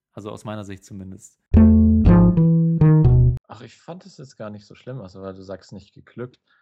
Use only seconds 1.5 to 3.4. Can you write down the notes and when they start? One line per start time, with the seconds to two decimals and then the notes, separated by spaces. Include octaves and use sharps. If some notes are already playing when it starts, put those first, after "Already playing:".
1.54 E2 A3
2.05 G#1 G#2 D#3 F3
2.37 E3
2.81 D#3
3.04 D1 B2